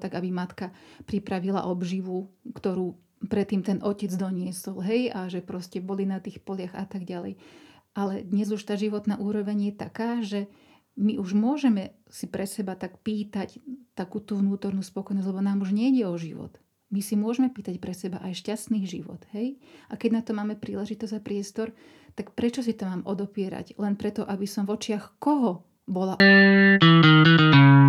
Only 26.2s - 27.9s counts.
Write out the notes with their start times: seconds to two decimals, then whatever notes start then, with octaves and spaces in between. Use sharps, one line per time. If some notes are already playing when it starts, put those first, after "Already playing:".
Already playing: G3
26.82 E3
27.03 D#3
27.25 E3
27.39 D#3
27.53 C#3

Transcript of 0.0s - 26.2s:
tak, aby matka pripravila obživu, ktorú predtým ten otec doniesol, hej, a že proste boli na tých poliach a tak ďalej. Ale dnes už tá životná úroveň je taká, že my už môžeme si pre seba tak pýtať takú tú vnútornú spokojnosť, lebo nám už nejde o život. My si môžeme pýtať pre seba aj šťastný život. Hej? A keď na to máme príležitosť a priestor, tak prečo si to mám odopierať? Len preto, aby som v očiach koho bola